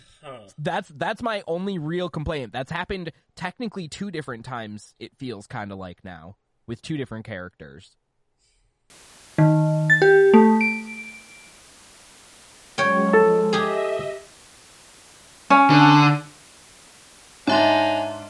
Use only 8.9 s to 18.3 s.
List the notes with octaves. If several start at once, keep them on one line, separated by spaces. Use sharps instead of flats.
D#3
A6
G4
A3
D7
F#3 G#3 C#4 C#5 G5
F3 G#3 A4 A5
G4 G#4 D#5 E5
C#4
D3
G#2 D4 D#4 C#5 E5 G#5 C6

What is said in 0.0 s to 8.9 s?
Huh. That's that's my only real complaint. That's happened technically two different times it feels kind of like now with two different characters.